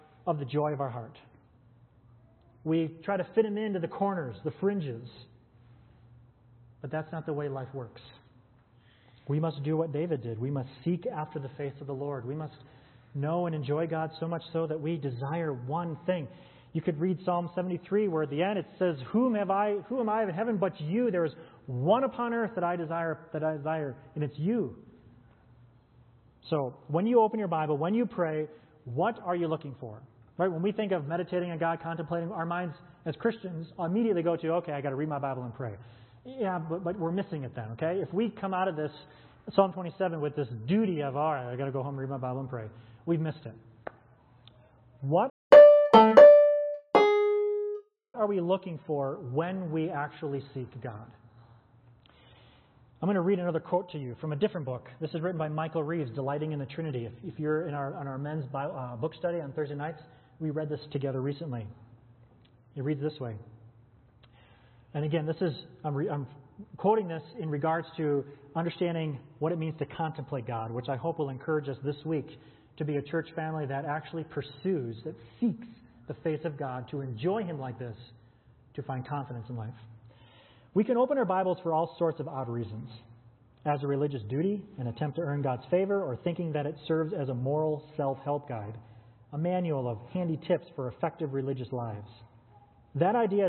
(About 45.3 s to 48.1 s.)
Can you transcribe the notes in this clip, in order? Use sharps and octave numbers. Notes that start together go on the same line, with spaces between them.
D5
A3
D5
G#4